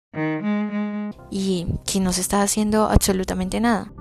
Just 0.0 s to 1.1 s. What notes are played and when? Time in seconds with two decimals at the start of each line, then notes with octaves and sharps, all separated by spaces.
0.14 D#3
0.43 G#3
0.72 G#3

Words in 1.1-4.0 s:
y que no se está haciendo absolutamente nada.